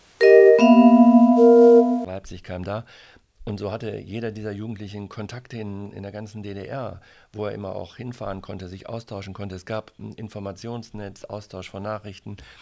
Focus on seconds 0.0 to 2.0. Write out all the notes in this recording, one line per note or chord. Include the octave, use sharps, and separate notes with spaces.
G4 A#4 D#5
A#3 B3 E5 F5
A#4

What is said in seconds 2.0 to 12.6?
Leipzig kam, da. Und so hatte jeder dieser Jugendlichen Kontakte in, in der ganzen DDR, wo er immer auch hinfahren konnte, sich austauschen konnte. Es gab ein Informationsnetz, Austausch von Nachrichten,